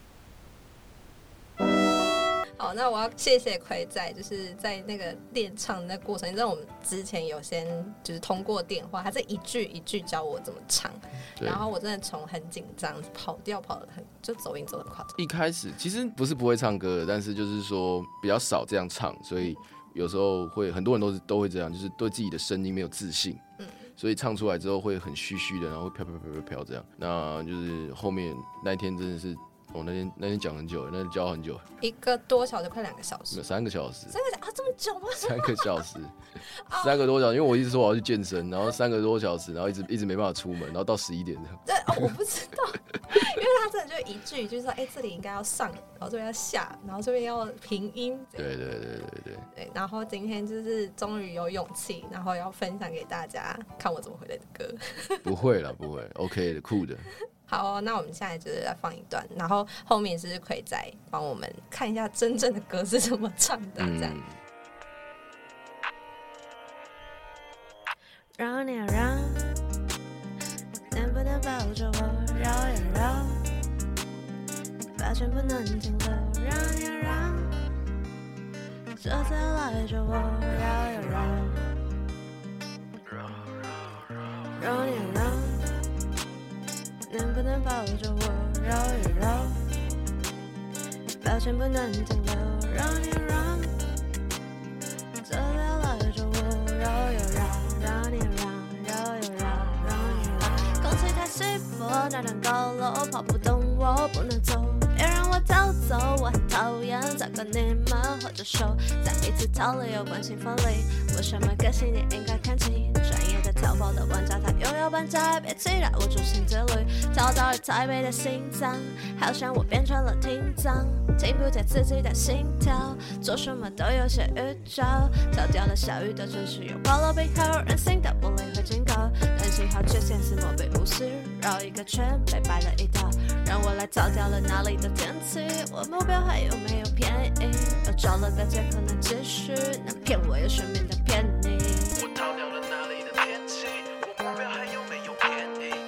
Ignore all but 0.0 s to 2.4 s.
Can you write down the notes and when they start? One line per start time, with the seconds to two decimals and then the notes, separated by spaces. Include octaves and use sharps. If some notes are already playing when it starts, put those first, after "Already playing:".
1.60 G3 B3 D#4 E5
1.99 F#4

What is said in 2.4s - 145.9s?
好，那我要谢谢奎仔，就是在那个练唱的那过程，你知道我们之前有先就是通过电话，他是一句一句教我怎么唱，然后我真的从很紧张跑调跑的很，就走音走的很夸张。一开始其实不是不会唱歌的。但是就是说比较少这样唱，所以有时候会很多人都是都会这样，就是对自己的声音没有自信，嗯，所以唱出来之后会很虚虚的，然后会飘飘飘飘飘这样。那就是后面那一天真的是。我、哦、那天那天讲很久，那天教很久，一个多小时，快两个小时，三个小时，三个小久吗？三个小时，三个多小时，因为我一直说我要去健身，然后三个多小时，然后一直一直没办法出门，然后到十一点这样。对、哦，我不知道，因为他真的就一句就是说，哎、欸，这里应该要上，然后这边要下，然后这边要平音。对对对对对对。然后今天就是终于有勇气，然后要分享给大家，看我怎么回来的歌。不会了，不会，OK 的，酷的。好、哦，那我们现在就是来放一段，然后后面是葵仔帮我们看一下真正的歌是怎么唱的，这样。嗯让你让，能不能抱着我绕呀绕？抱歉不能停留，让呀让，这次赖着我绕呀绕，让呀让，能不能抱着我绕呀绕？抱歉不能停留，让呀那段高楼跑不动，我不能走，别让我逃走。我很讨厌再跟你们握着手，再一次逃离又关进风里。我什么个性你应该看清，专业的逃跑的玩家他又要搬家，别期待我主心之旅。跳到了台北的心脏，好像我变成了听障，听不见自己的心跳，做什么都有些预兆。逃掉了小雨的城市，又跑了背后任性的玻璃会警告，好缺陷是莫被无视，绕一个。圈被摆了一道，让我来找掉了哪里的天气？我目标还有没有偏移？又找了个借口能继续，能骗我也顺便的骗